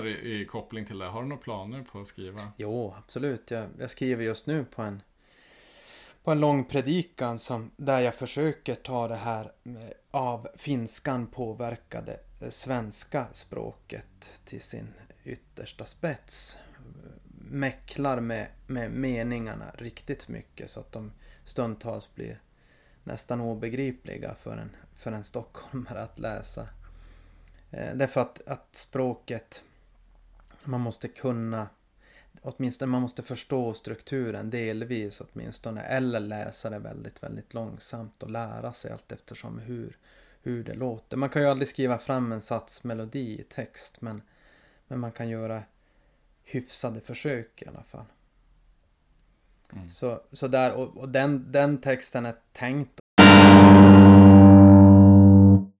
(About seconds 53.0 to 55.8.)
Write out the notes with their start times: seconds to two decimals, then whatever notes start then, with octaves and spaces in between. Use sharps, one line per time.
53.19 G2 G#3 A#4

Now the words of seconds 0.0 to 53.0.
i, i koppling till det? Har du några planer på att skriva? Jo, absolut. Jag, jag skriver just nu på en, på en lång predikan som, där jag försöker ta det här av finskan påverkade eh, Eh, svenska språket till sin yttersta spets. Mäcklar med, med meningarna riktigt mycket så att de stundtals blir nästan obegripliga för en, för en stockholmare att läsa. Eh, därför att, att språket, man måste kunna, åtminstone man måste förstå strukturen delvis åtminstone, eller läsa det väldigt, väldigt långsamt och lära sig allt eftersom hur, hur det låter. Man kan ju aldrig skriva fram en satsmelodi i text, men, men man kan göra hyfsade försök i alla fall. Mm. Så, så där, och, och den, den texten är tänkt